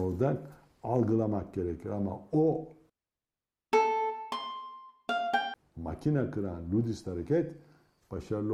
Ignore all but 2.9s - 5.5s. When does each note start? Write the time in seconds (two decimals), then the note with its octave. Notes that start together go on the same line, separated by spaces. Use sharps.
3.73 A4
4.32 C6
5.09 F5
5.33 G5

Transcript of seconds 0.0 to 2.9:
oradan algılamak gerekir. Ama o